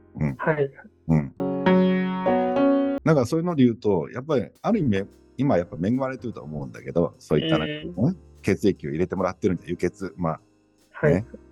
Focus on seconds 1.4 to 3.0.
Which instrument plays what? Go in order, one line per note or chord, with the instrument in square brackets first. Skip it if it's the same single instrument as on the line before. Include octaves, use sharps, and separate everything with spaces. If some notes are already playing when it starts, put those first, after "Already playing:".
Already playing: [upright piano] C#3 F#3 C#4
[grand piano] F#3
[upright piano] B3 F#4 C#5
[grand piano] C#4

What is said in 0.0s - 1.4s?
はい。うん。